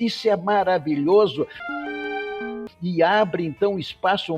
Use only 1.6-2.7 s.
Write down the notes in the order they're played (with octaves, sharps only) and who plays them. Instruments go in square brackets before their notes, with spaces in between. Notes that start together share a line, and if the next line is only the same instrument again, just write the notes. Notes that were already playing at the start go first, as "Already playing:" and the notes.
Already playing: [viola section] F5
[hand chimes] D4
[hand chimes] G#4 [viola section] G5
[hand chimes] G#4
G#4
A#3